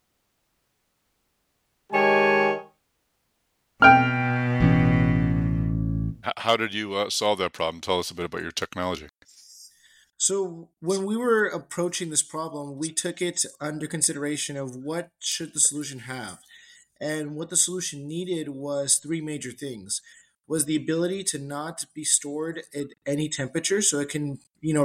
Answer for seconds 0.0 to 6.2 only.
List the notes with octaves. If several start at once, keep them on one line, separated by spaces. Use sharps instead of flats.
D#3 G#3 G4 C#5 G#5 A5
B2 G5 F6
A1 E3 C#4